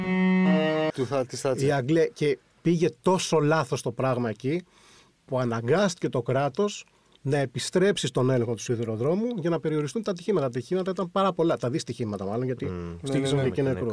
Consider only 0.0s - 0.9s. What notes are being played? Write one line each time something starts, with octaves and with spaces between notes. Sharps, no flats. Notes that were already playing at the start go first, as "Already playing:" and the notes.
Already playing: F#3
D#3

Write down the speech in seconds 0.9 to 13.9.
Του θα, της Η Θάτσερ. Αγγλία και πήγε τόσο λάθος το πράγμα εκεί που αναγκάστηκε το κράτος να επιστρέψει στον έλεγχο του σιδηροδρόμου για να περιοριστούν τα ατυχήματα. Τα ατυχήματα ήταν πάρα πολλά, τα δυστυχήματα μάλλον, γιατί στήχησαν ναι, ναι, και με νεκρούς.